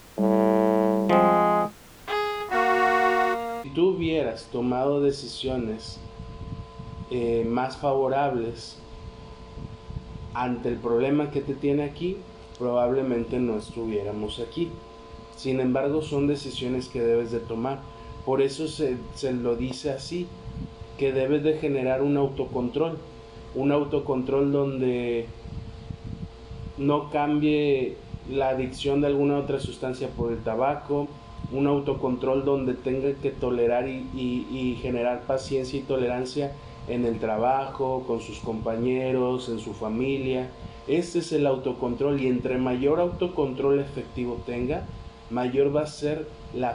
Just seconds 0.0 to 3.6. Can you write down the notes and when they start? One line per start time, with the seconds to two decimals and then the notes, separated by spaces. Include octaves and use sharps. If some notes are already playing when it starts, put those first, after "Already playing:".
0.19 A2 G3
1.09 F3 G#3 C4
2.08 G#4
2.51 A#3 F#4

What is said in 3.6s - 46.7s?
tú hubieras tomado decisiones eh, más favorables ante el problema que te tiene aquí, probablemente no estuviéramos aquí. Sin embargo, son decisiones que debes de tomar. Por eso se, se lo dice así, que debes de generar un autocontrol. Un autocontrol donde no cambie la adicción de alguna otra sustancia por el tabaco, un autocontrol donde tenga que tolerar y, generar paciencia y tolerancia en el trabajo, con sus compañeros, en su familia. Este es el autocontrol y entre mayor autocontrol efectivo tenga, mayor va a ser la